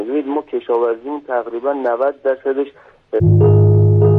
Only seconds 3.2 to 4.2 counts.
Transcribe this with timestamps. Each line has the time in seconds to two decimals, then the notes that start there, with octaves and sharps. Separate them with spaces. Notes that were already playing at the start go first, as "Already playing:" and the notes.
Already playing: G#2 D#3 F4
3.41 G#2 G#4
3.71 G#2
4.01 D#3 G#4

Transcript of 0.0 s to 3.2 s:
ببینید ما کشاورزیمون تقریبا 90 درصدش